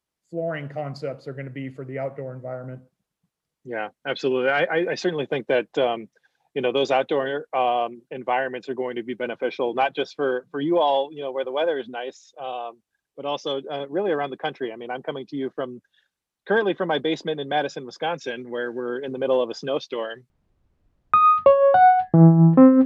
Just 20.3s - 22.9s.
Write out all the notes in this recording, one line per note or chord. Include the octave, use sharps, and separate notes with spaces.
D#6
C#5
F#5
E3
C4